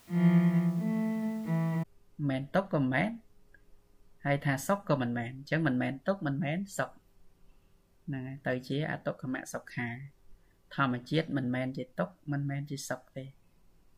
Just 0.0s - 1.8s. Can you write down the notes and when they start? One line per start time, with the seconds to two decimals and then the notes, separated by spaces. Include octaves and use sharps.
0.10 E3 F3
0.79 A3
1.46 E3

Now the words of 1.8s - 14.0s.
មែនទុកក៏មិនមែនហើយថាសុខក៏មិនមែនអញ្ចឹងមិនមែនទុកមិនមែនសុខហ្នឹងហើយទៅជាអតុខមៈសុខាធម្មជាតិមិនមែនជាទុកមិនមែនជាសុខទេ